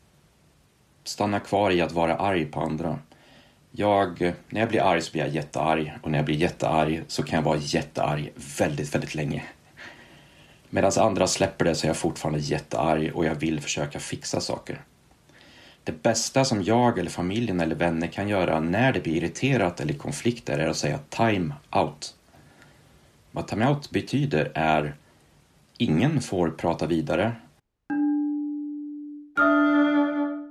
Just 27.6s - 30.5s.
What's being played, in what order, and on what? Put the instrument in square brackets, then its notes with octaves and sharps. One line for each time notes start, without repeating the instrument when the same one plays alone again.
[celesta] D4
[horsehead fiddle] D4 [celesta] E5 D#6 F6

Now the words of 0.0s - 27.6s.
stanna kvar i att vara arg på andra. Jag, när jag blir arg så blir jag jättearg och när jag blir jättearg så kan jag vara jättearg väldigt, väldigt länge. Medan andra släpper det så är jag fortfarande jättearg och jag vill försöka fixa saker. Det bästa som jag eller familjen eller vänner kan göra när det blir irriterat eller konflikter är att säga time out. Vad time out betyder är ingen får prata vidare.